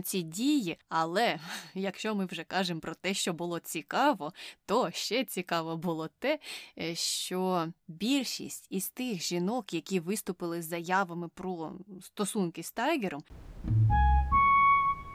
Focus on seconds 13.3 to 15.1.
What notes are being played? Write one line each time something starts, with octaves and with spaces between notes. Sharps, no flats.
A2 D#4
C2 D#3 G#5
D#3 G3 C#6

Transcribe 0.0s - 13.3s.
ці дії, але якщо ми вже кажемо про те, що було цікаво, то ще цікаво було те, е, що більшість із тих жінок, які виступили з заявами про стосунки з Тайгером,